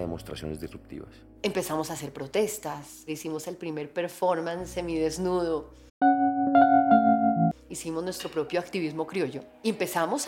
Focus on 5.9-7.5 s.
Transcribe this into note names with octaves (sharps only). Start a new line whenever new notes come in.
C#4 F#5
C#4
F5
F#5
A3 F5
E3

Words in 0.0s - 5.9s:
demostraciones disruptivas. Empezamos a hacer protestas, hicimos el primer performance semidesnudo